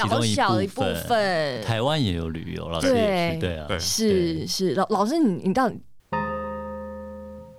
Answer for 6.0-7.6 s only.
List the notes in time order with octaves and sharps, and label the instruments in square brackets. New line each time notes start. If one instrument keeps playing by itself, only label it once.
[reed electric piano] D#2 G#3 C5 A#5 D#6 A6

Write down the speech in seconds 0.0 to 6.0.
小的一部分。台湾也有旅游，老师也是，对啊，是是老老师，你你到底？